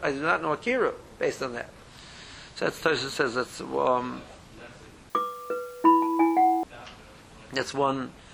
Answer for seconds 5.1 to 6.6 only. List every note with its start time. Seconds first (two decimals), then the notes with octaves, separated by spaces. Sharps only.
5.15 B4 D6
5.50 B4
5.84 E4 B5
6.02 A5
6.19 E4 G#5
6.37 F#5